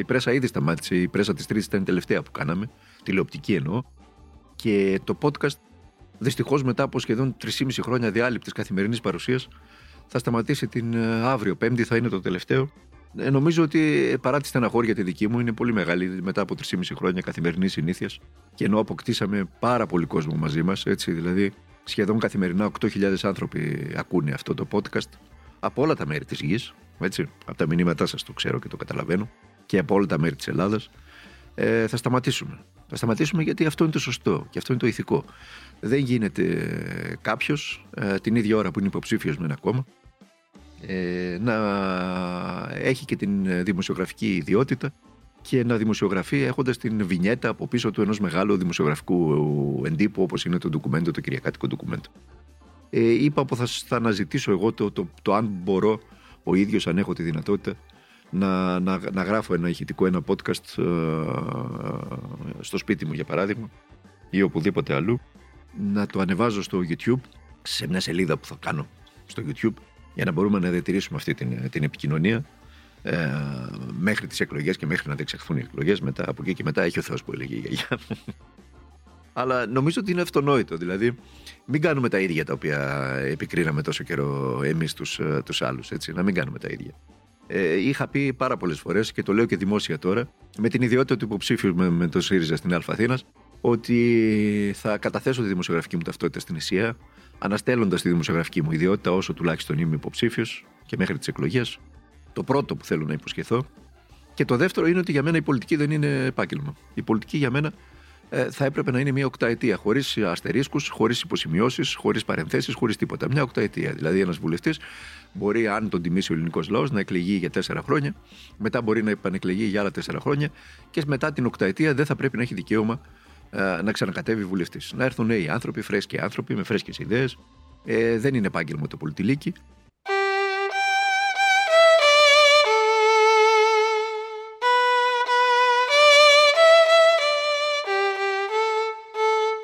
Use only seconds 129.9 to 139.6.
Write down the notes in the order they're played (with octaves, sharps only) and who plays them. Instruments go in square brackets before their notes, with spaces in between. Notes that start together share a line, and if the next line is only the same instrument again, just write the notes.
[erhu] G4
G5
G5
E5
D5
A4
B4
B4
D5
E5
E5
D5
G4
G4
A4
A4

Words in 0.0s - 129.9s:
Η πρέσα ήδη σταμάτησε, η πρέσα της Τρίτης ήταν η τελευταία που κάναμε, τηλεοπτική εννοώ. Και το podcast Δυστυχώς, μετά από σχεδόν 3,5 χρόνια διάλειπτης καθημερινής παρουσίας, θα σταματήσει την ε, αύριο. Πέμπτη θα είναι το τελευταίο. Ε, νομίζω ότι ε, παρά τη στεναχώρια τη δική μου είναι πολύ μεγάλη μετά από 3,5 χρόνια καθημερινής συνήθειας και ενώ αποκτήσαμε πάρα πολύ κόσμο μαζί μας, έτσι δηλαδή σχεδόν καθημερινά 8.000 άνθρωποι ακούνε αυτό το podcast από όλα τα μέρη της γης, έτσι, από τα μηνύματά σας το ξέρω και το καταλαβαίνω και από όλα τα μέρη της Ελλάδας ε, θα σταματήσουμε. Θα σταματήσουμε γιατί αυτό είναι το σωστό και αυτό είναι το ηθικό. Δεν γίνεται κάποιος ε, την ίδια ώρα που είναι υποψήφιος με ένα κόμμα ε, να έχει και την δημοσιογραφική ιδιότητα και να δημοσιογραφεί έχοντας την βινιέτα από πίσω του ενός μεγάλου δημοσιογραφικού εντύπου όπως είναι το ντοκουμέντο, το κυριακάτικο ντοκουμέντο. Ε, είπα που θα, θα αναζητήσω εγώ το, το, το αν μπορώ ο ίδιος αν έχω τη δυνατότητα να, να, να γράφω ένα ηχητικό, ένα podcast ε, στο σπίτι μου για παράδειγμα ή οπουδήποτε αλλού. Να το ανεβάζω στο YouTube σε μια σελίδα που θα κάνω στο YouTube για να μπορούμε να διατηρήσουμε αυτή την, την επικοινωνία ε, μέχρι τις εκλογές και μέχρι να διεξαχθούν οι εκλογές μετά από εκεί και μετά έχει ο Θεός που έλεγε η γιαγιά αλλά νομίζω ότι είναι αυτονόητο δηλαδή μην κάνουμε τα ίδια τα οποία επικρίναμε τόσο καιρό εμείς τους, ε, τους άλλους έτσι, να μην κάνουμε τα ίδια ε, είχα πει πάρα πολλές φορές και το λέω και δημόσια τώρα, με την ιδιότητα του υποψήφιου με, με το ΣΥΡΙΖΑ στην Αθήνα, ότι θα καταθέσω τη δημοσιογραφική μου ταυτότητα στην ΕΣΥΑ, αναστέλλοντας τη δημοσιογραφική μου ιδιότητα όσο τουλάχιστον είμαι υποψήφιος και μέχρι τις εκλογές. Το πρώτο που θέλω να υποσχεθώ. Και το δεύτερο είναι ότι για μένα η πολιτική δεν είναι επάγγελμα. Η πολιτική για μένα ε, θα έπρεπε να είναι μια οκταετία, χωρίς αστερίσκους, χωρίς υποσημειώσεις, χωρίς παρενθέσεις, χωρίς τίποτα. Μια οκταετία. Δηλαδή, ένας βουλευτής μπορεί, αν τον τιμήσει ο ελληνικός λαός, να εκλεγεί για τέσσερα χρόνια, μετά μπορεί να επανεκλεγεί για άλλα τέσσερα χρόνια και μετά την οκταετία δεν θα πρέπει να έχει δικαίωμα ε, να ξανακατέβει βουλευτής. Να έρθουν νέοι άνθρωποι, φρέσκοι άνθρωποι, με φρέσκες ιδέες. Ε, δεν είναι επάγγελμα το πολιτιλίκι.